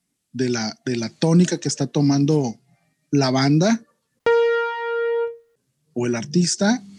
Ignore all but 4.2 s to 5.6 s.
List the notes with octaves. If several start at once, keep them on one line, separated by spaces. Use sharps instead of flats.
A#4